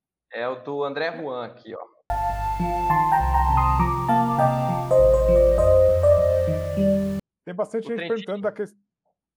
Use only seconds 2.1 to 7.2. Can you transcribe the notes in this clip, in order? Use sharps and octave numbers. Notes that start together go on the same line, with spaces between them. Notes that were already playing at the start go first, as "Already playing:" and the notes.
Already playing: G1 F5 A5
G1
F3
D#3 A5 C6
G5 A#5
C2
G5 A#5
C3
C6 D#6
F3 A#5 D6
A#3 F5 A5
C3 D#5 G5
F3
C5 D#5
A1
C5
F3
D5
F2 C5 D#5
F2
D5
F2
D#3
G3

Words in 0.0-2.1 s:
É o do André Juan aqui, ó.